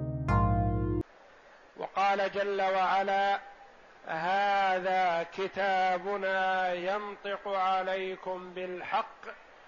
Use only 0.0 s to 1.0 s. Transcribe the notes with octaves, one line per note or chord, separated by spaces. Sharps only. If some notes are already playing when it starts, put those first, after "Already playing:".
Already playing: D2 C3 D#4
A#1 G#2 D#3 F4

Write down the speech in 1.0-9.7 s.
وقال جل وعلا هذا كتابنا ينطق عليكم بالحق.